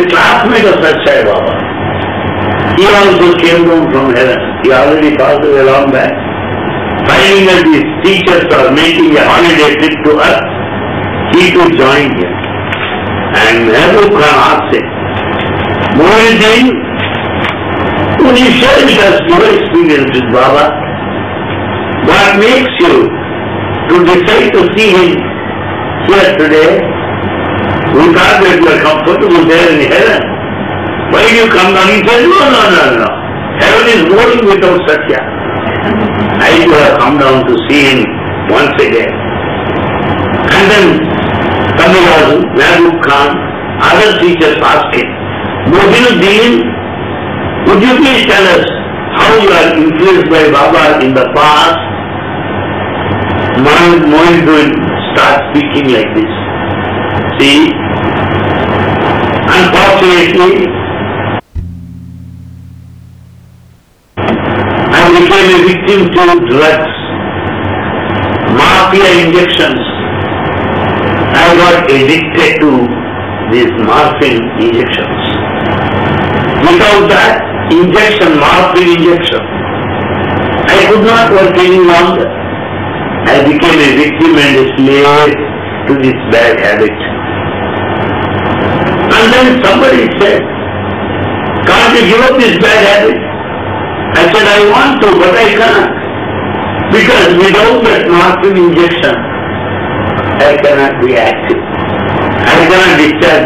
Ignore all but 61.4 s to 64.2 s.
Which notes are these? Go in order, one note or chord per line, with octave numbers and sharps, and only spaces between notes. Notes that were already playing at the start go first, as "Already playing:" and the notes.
F2 B2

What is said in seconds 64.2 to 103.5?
I became a victim to drugs, mafia injections. I got addicted to these morphine injections. Without that injection, morphine injection, I could not work any longer. I became a victim and a slave to this bad habit. And then somebody said, can't you give up this bad habit? I said, I want to, but I can't. Because without that morphine injection, I cannot be active. I cannot discharge